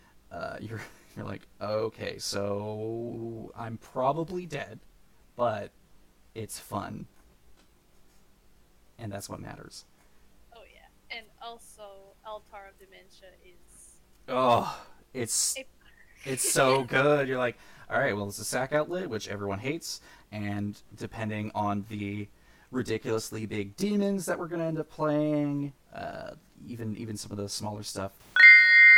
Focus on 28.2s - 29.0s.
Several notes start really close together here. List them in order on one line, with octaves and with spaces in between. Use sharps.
F#6 A#6 C7